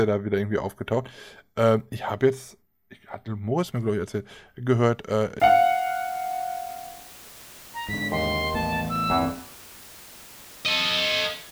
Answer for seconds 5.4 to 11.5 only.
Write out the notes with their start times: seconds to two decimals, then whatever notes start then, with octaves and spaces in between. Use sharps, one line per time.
5.42 F5 F#5
7.74 A#5
7.89 G#2 D3 B6
8.12 D#2 C6
8.54 A1 A3 B3 A5
8.89 E6
9.10 G1 E2 A#2 E3 C4
10.66 A4 D#5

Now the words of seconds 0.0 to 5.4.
ja da wieder irgendwie aufgetaucht. Ähm, ich habe jetzt, ich hatte Moritz mir, glaube ich, erzählt, gehört, äh,